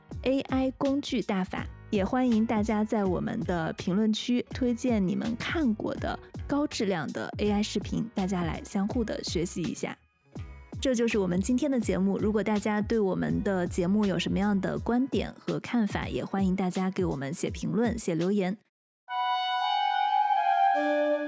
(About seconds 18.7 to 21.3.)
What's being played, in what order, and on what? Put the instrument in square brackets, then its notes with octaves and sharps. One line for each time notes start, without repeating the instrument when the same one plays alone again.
[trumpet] F#5 [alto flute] B5
[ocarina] G5 [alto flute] G#5
[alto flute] F5 [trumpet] G#5
[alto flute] D4 [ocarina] D5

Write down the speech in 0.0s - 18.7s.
AI 工具大法。也欢迎大家在我们的评论区推荐你们看过的高质量的 AI 视频，大家来相互的学习一下。这就是我们今天的节目。如果大家对我们的节目有什么样的观点和看法，也欢迎大家给我们写评论、写留言。